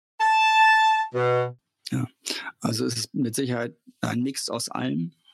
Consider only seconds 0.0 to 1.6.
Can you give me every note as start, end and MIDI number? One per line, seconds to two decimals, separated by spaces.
0.21 1.01 81
1.15 1.44 47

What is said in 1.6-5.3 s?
Ja, also es ist mit Sicherheit ein Mix aus allem.